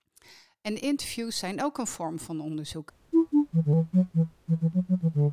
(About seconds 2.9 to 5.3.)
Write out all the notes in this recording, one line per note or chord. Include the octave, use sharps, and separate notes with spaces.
E4
D4
E3
D3
E3
F#3
E3
E3
E3
F#3
F#3
E3
D3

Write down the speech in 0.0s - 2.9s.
En interviews zijn ook een vorm van onderzoek.